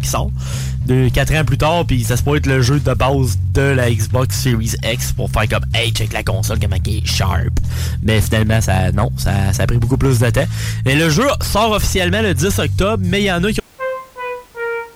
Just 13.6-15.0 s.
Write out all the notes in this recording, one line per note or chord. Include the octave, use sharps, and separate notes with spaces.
C5
B4
A#4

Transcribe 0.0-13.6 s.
qui sort. De 4 ans plus tard, puis ça se peut être le jeu de base de la Xbox Series X pour faire comme Hey, check la console, comment elle est sharp. Mais finalement, ça non, ça, ça a pris beaucoup plus de temps. Et le jeu sort officiellement le 10 octobre, mais il y en a qui